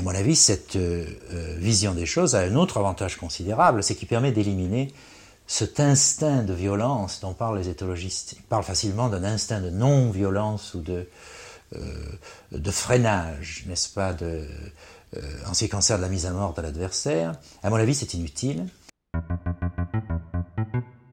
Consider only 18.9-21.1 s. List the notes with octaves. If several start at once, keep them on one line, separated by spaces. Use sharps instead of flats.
E2
F2
F2
F2
F2
A2
E2
F2
A2
B2